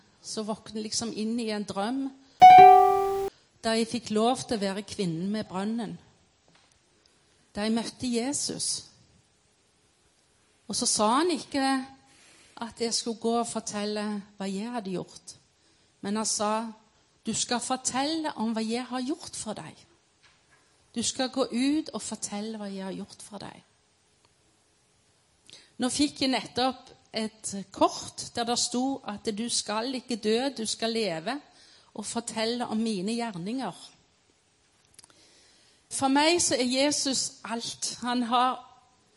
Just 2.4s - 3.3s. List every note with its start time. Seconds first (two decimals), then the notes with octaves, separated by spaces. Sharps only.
2.42 F#5
2.50 G5
2.58 G4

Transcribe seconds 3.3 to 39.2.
der jeg fikk lov til å være kvinnen med brønnen. Der jeg møtte Jesus. Og så sa han ikke at jeg skulle gå og fortelle hva jeg hadde gjort. Men han sa du skal fortelle om hva jeg har gjort for deg. Du skal gå ut og fortelle hva jeg har gjort for deg. Nå fikk jeg nettopp et kort der det sto at du skal ikke dø, du skal leve og fortelle om mine gjerninger. For meg så er Jesus alt. Han har